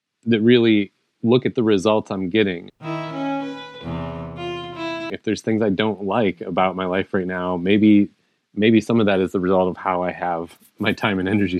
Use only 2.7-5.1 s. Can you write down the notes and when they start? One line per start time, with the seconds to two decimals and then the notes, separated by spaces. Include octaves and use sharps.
2.81 D#3 E4
3.13 C#4
3.43 B4
3.83 E2 C3
4.37 F4
4.75 E4